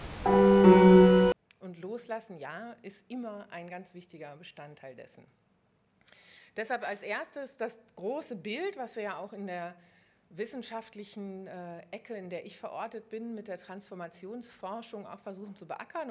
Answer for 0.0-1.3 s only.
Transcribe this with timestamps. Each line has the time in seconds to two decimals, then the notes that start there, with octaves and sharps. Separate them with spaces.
0.25 G3 B4
0.64 F#3